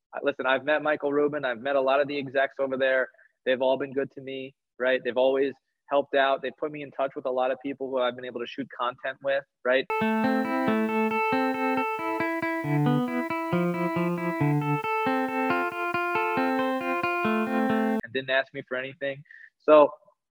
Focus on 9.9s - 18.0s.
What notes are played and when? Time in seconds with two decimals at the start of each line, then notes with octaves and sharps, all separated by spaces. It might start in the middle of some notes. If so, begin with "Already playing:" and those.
Already playing: A4
10.01 A3
10.24 C4
10.45 E4
10.68 A3
10.89 A4
11.11 A4
11.32 C4
11.54 A4
11.77 A4
11.99 E4
12.20 E4
12.42 E4
12.64 D3
12.86 B3
13.08 E4
13.30 E4
13.53 F3
13.74 E4
13.96 F3
14.18 E4
14.41 D3
14.61 A4
14.84 A4
15.06 C4
15.28 A4
15.50 F4
15.72 F4
15.94 F4
16.15 A4
16.37 C4
16.59 C5
16.81 F4
17.03 F4
17.25 A3
17.47 C4
17.70 A3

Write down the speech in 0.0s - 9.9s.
Listen, I've met Michael Rubin. I've met a lot of the execs over there. They've all been good to me right? They've always helped out. They put me in touch with a lot of people who I've been able to shoot content with, right?